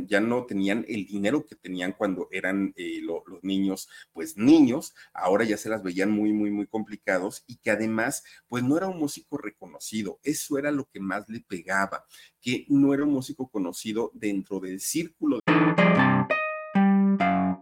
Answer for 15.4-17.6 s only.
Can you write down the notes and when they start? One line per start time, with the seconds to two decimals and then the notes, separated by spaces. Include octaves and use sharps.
15.48 E3 D4 D#4 A4 B4
15.78 F3 G3 G#4 D5 D#5
15.95 G2 C3 A5
16.31 D#5
16.75 G3
17.20 F#2 F5